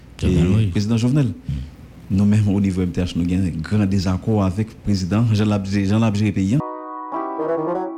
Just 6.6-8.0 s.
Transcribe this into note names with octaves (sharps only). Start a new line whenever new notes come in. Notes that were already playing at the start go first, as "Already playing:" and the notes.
Already playing: D#4 F#4 B4
C#4 E4 G4
D#3
E3
D#3
F3
F#3